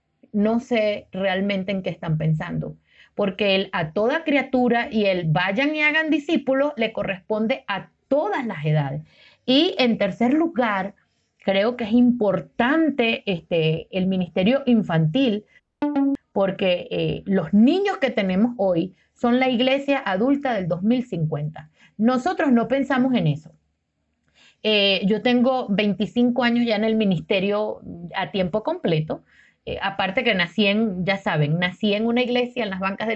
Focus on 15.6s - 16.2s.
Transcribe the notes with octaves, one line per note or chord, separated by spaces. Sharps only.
D4
C#4